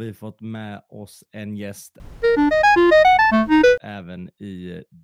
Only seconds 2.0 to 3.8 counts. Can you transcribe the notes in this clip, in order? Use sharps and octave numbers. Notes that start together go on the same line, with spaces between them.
A#4
D4
D#5
G#5
F4
D#5
F#5
A5
A3
D#4
B4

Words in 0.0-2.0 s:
vi fått med oss en gäst